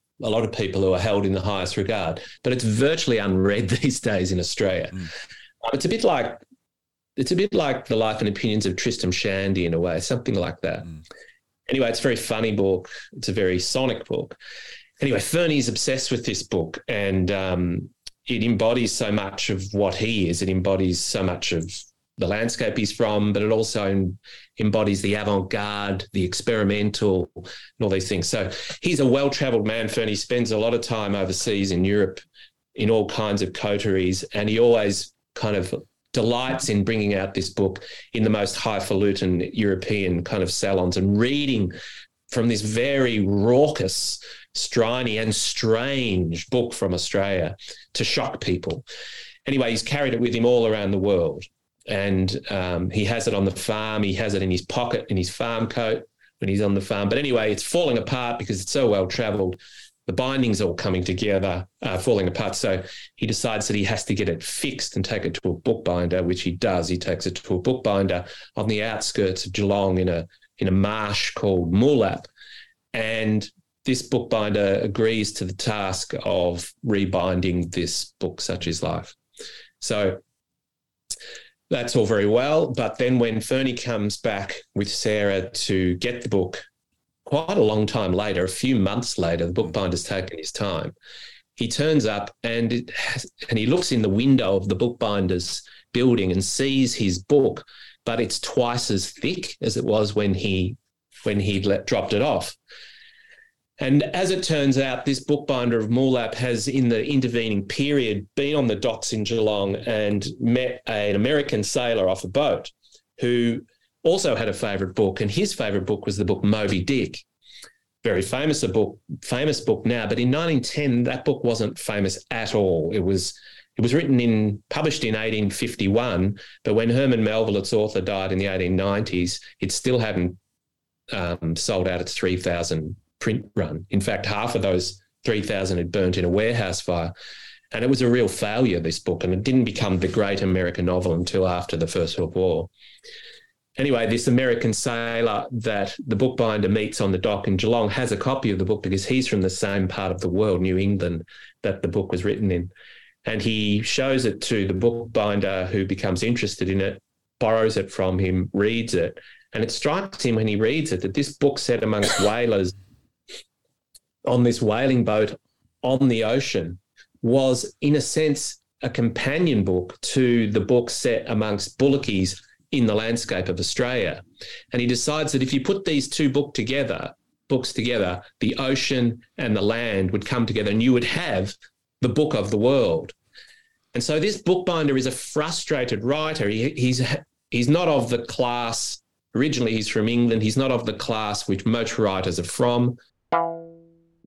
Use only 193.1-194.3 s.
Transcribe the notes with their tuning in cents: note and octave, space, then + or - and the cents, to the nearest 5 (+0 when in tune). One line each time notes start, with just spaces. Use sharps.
E3 +15 F5 +25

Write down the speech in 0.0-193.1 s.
a lot of people who are held in the highest regard, but it's virtually unread these days in Australia. Mm. Um, it's a bit like it's a bit like the life and opinions of Tristram Shandy in a way, something like that. Mm. Anyway, it's a very funny book. It's a very sonic book. Anyway, Fernie's obsessed with this book, and um, it embodies so much of what he is. It embodies so much of the landscape he's from, but it also embodies the avant garde, the experimental, and all these things. So he's a well traveled man, Fern. He spends a lot of time overseas in Europe in all kinds of coteries, and he always kind of delights in bringing out this book in the most highfalutin European kind of salons and reading from this very raucous, striny, and strange book from Australia to shock people. Anyway, he's carried it with him all around the world and um, he has it on the farm. He has it in his pocket in his farm coat when he's on the farm. But anyway, it's falling apart because it's so well traveled. The binding's all coming together, uh, falling apart. So he decides that he has to get it fixed and take it to a bookbinder, which he does. He takes it to a bookbinder on the outskirts of Geelong in a in a marsh called Moolap, and this bookbinder agrees to the task of rebinding this book, such is life. So that's all very well. But then when Fernie comes back with Sarah to get the book, quite a long time later, a few months later, the bookbinder's taken his time. He turns up and has, and he looks in the window of the bookbinder's building and sees his book, but it's twice as thick as it was when he when he let, dropped it off. And as it turns out, this bookbinder of Moolap has, in the intervening period, been on the docks in Geelong and met an American sailor off a boat who also had a favourite book. And his favourite book was the book Moby Dick. Very famous a book, famous book now, but in 1910 that book wasn't famous at all. It was it was written in published in 1851, but when Herman Melville, its author, died in the 1890s, it still hadn't um, sold out its 3,000 print run. In fact, half of those 3,000 had burnt in a warehouse fire. And it was a real failure, this book, and it didn't become the great American novel until after the First World War. Anyway, this American sailor that the bookbinder meets on the dock in Geelong has a copy of the book because he's from the same part of the world, New England, that the book was written in. And he shows it to the bookbinder who becomes interested in it, borrows it from him, reads it. And it strikes him when he reads it that this book set amongst whalers on this whaling boat on the ocean was, in a sense, a companion book to the book set amongst bullockies in the landscape of Australia. And he decides that if you put these two book together, books together, the ocean and the land would come together and you would have the book of the world. And so this bookbinder is a frustrated writer. He, he's he's not of the class originally he's from England. He's not of the class which most writers are from.